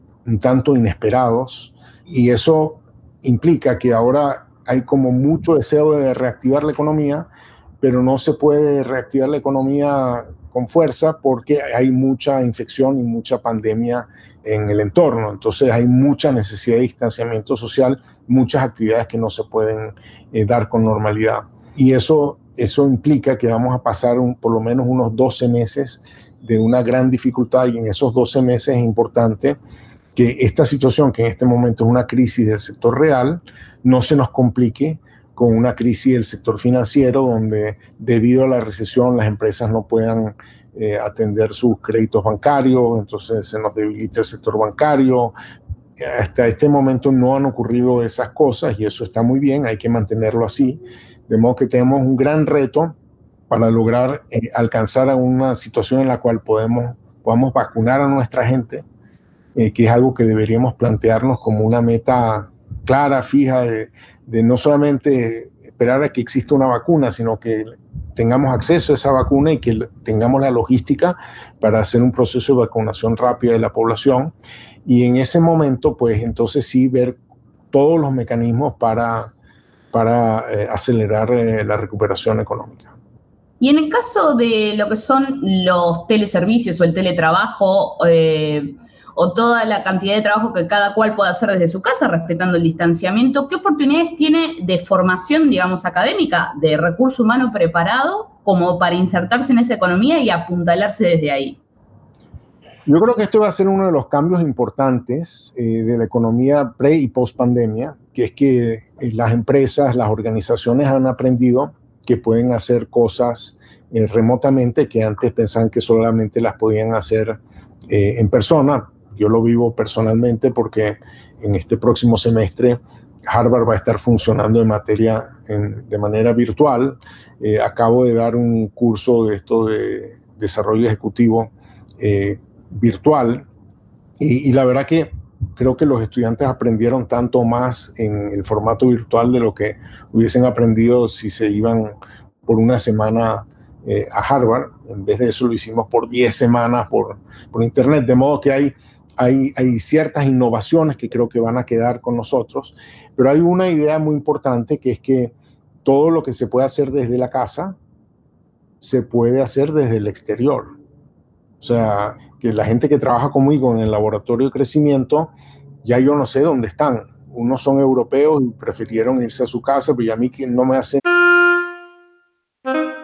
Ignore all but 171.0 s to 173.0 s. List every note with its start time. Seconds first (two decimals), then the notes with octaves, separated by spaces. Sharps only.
171.05 F4
172.66 C4
172.74 D#4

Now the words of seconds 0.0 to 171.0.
un tanto inesperados, y eso implica que ahora hay como mucho deseo de reactivar la economía, pero no se puede reactivar la economía con fuerza porque hay mucha infección y mucha pandemia en el entorno. Entonces hay mucha necesidad de distanciamiento social, muchas actividades que no se pueden eh, dar con normalidad. Y eso, eso implica que vamos a pasar por lo menos unos 12 meses de una gran dificultad y en esos 12 meses es importante que esta situación, que en este momento es una crisis del sector real, no se nos complique con una crisis del sector financiero donde debido a la recesión las empresas no puedan eh, atender sus créditos bancarios, entonces se nos debilita el sector bancario. Hasta este momento no han ocurrido esas cosas y eso está muy bien, hay que mantenerlo así. De modo que tenemos un gran reto para lograr eh, alcanzar a una situación en la cual podemos, podamos vacunar a nuestra gente, eh, que es algo que deberíamos plantearnos como una meta clara, fija, de, de no solamente esperar a que exista una vacuna, sino que tengamos acceso a esa vacuna y que tengamos la logística para hacer un proceso de vacunación rápida de la población. Y en ese momento, pues entonces sí ver todos los mecanismos para, para eh, acelerar eh, la recuperación económica. Y en el caso de lo que son los teleservicios o el teletrabajo, eh, o toda la cantidad de trabajo que cada cual pueda hacer desde su casa, respetando el distanciamiento, ¿qué oportunidades tiene de formación, digamos, académica, de recurso humano preparado como para insertarse en esa economía y apuntalarse desde ahí? Yo creo que esto va a ser uno de los cambios importantes eh, de la economía pre y post pandemia, que es que eh, las empresas, las organizaciones han aprendido que pueden hacer cosas eh, remotamente que antes pensaban que solamente las podían hacer en persona, yo lo vivo personalmente porque en este próximo semestre Harvard va a estar funcionando en materia de manera virtual. Eh, acabo de dar un curso de esto de desarrollo ejecutivo eh, virtual y, y, la verdad que creo que los estudiantes aprendieron tanto más en el formato virtual de lo que hubiesen aprendido si se iban por una semana eh, a Harvard. En vez de eso lo hicimos por 10 semanas por, por internet, de modo que hay hay, ciertas innovaciones que creo que van a quedar con nosotros, pero hay una idea muy importante que es que todo lo que se puede hacer desde la casa se puede hacer desde el exterior. O sea, que la gente que trabaja conmigo en el laboratorio de crecimiento, ya yo no sé dónde están. Unos son europeos y prefirieron irse a su casa, pero a mí no me hace